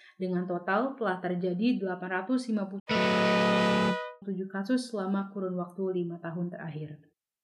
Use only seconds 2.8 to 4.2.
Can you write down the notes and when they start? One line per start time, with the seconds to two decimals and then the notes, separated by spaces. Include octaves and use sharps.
2.91 F#3 A3 B4 D#5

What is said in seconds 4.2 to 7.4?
kasus selama kurun waktu 5 tahun terakhir.